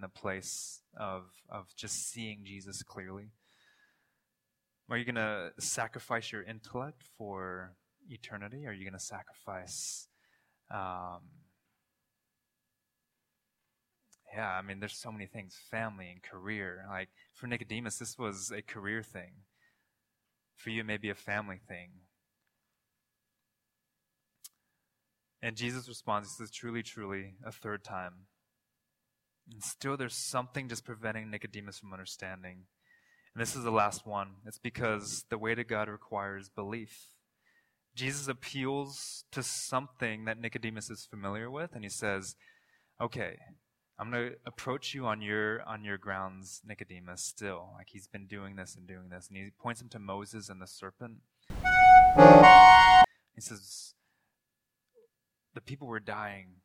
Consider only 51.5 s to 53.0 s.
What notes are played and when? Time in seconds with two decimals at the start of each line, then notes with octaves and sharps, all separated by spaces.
51.65 F#5
52.17 D#3 F3 C#4 D4 G#4
52.42 F#5 A#5 C6 C#6